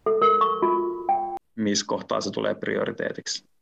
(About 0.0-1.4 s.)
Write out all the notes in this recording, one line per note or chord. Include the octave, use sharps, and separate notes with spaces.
A4
A#4
C#6
F4
G5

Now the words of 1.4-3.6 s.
missä kohtaa se tulee prioriteetiksi.